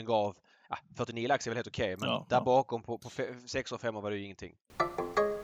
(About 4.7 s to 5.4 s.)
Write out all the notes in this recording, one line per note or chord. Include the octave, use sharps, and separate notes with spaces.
F3 D5 E5
F2
G#3 C#5 D#5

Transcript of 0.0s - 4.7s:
den gav ja, 49 lax är väl helt okej men ja, där ja. bakom på, på 6 och 5 var det ju ingenting.